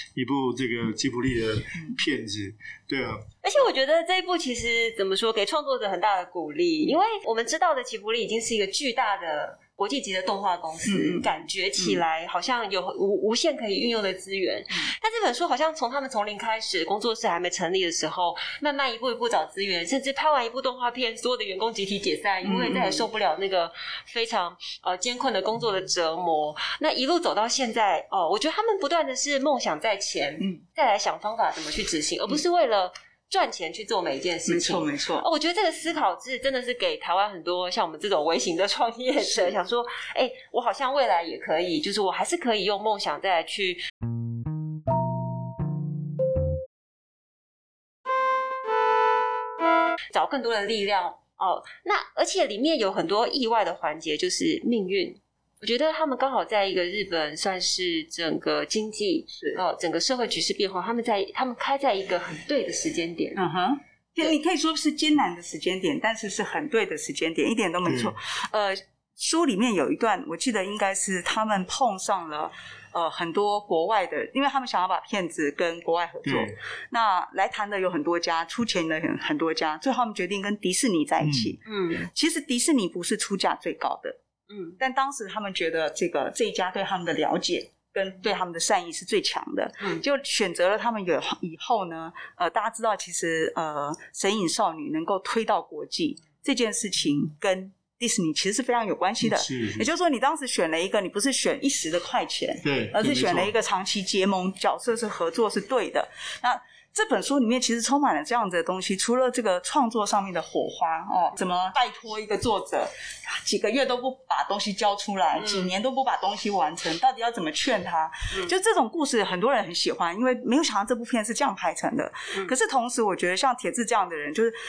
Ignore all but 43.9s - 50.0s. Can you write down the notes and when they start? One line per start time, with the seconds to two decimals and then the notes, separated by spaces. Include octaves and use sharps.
44.03 A#2
44.46 D#3
44.87 B2 F3 E5 A#5
45.59 D3 F3
46.19 C5
46.36 E2 D3
48.07 C5
48.65 A4 B4
49.59 E4 F5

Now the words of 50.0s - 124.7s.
找更多的力量。哦，那而且里面有很多意外的环节，就是命运。我觉得他们刚好在一个日本，算是整个经济是哦，整个社会局势变化，他们在他们开在一个很对的时间点。嗯哼，对你可以说是艰难的时间点，但是是很对的时间点，一点都没错。嗯、呃。书里面有一段，我记得应该是他们碰上了呃很多国外的，因为他们想要把片子跟国外合作。对那来谈的有很多家，出钱的很很多家，最后他们决定跟迪士尼在一起。嗯，其实迪士尼不是出价最高的，嗯，但当时他们觉得这个这一家对他们的了解跟对他们的善意是最强的，嗯，就选择了他们有以后呢，呃，大家知道其实呃神隐少女能够推到国际这件事情跟。迪士尼其实是非常有关系的，是是。也就是说，你当时选了一个，你不是选一时的快钱，对，而是选了一个长期结盟角色，是合作是对的。那这本书里面其实充满了这样子的东西，除了这个创作上面的火花哦，怎么拜托一个作者几个月都不把东西交出来，几年都不把东西完成，到底要怎么劝他？就这种故事，很多人很喜欢，因为没有想到这部片是这样拍成的。可是同时，我觉得像铁志这样的人，就是